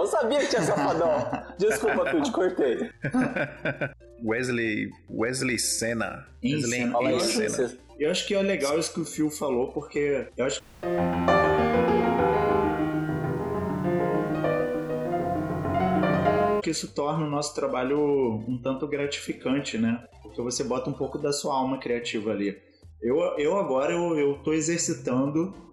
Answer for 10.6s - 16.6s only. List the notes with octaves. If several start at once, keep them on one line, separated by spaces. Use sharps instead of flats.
F3 D#5
F2
F2
D#2 D5
D#2
A#3
F2 B4
A#3 G#4
G#4
F2 A#4
D#2 B4
G#3
D#2
D#3
D#3
D#3
F1
F1
G#3
F#2
D3
F3
G#3 A#4
D#3
D#3
D#5
B3 D5
B3
D#3
B3 D#5
F3
F5
F#1
D#3
F#1
F#1
F5
F#3 F#5
D#3
D5
F#1 D#5
G#3 F5
G#3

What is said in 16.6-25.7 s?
que isso torna o nosso trabalho um tanto gratificante, né? Porque você bota um pouco da sua alma criativa ali. Eu, eu agora eu, eu tô exercitando